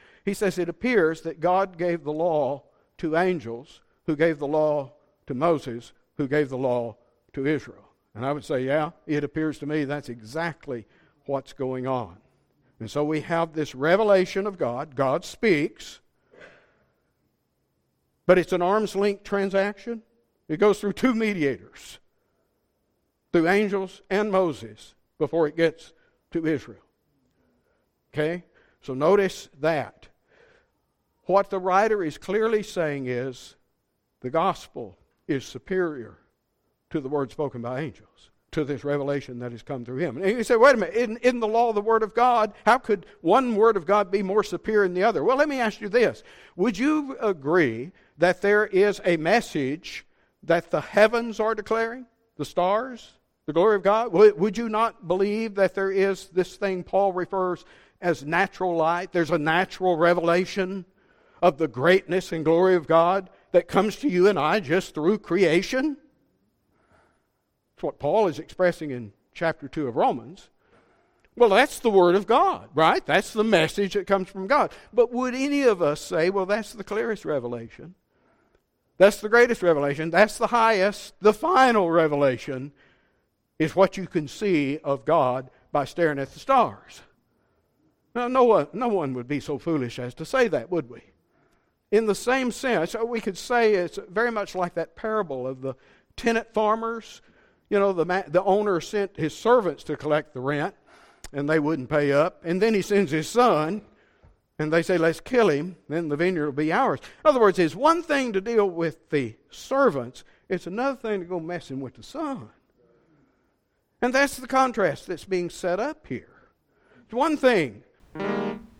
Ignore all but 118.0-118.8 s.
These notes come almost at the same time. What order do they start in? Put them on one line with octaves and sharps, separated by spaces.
D#3 G3 G#3 A#3